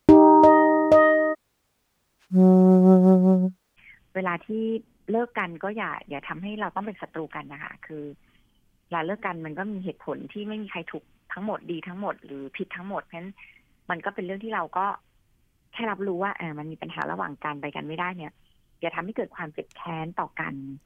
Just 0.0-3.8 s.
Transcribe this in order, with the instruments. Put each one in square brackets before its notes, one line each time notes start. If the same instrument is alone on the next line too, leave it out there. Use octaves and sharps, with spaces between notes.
[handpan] D#4 G4
D#5
D#5
[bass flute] F#3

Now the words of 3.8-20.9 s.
เวลาที่เลิกกันก็อย่า อย่าทำให้เราต้องเป็นศัตรูกันนะคะ คือเวลาเลิกกันมันก็มีเหตุผลที่ไม่มีใครถูกทั้งหมดดีทั้งหมดหรือผิดทั้งหมดเพราะฉะนั้นมันก็เป็นเรื่องที่เราก็แค่รับรู้ว่าอ่ามันมีปัญหาระหว่างกันไปกันไม่ได้เนี่ยอย่าทำให้เกิดความเจ็บแค้นต่อกัน